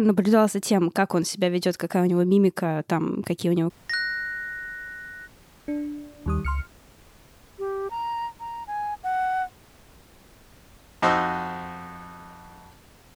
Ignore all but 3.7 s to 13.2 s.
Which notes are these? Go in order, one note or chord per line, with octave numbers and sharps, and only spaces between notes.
F#6 A#6
D4
D#2 D#3 G3 D#6
C#2 C6 F6 C#7
G4
A#5
A#5
G#5
F#5
F2 D#4 F#4 C5 D#5 E6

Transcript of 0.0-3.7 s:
наблюдал за тем, как он себя ведет, какая у него мимика, там, какие у него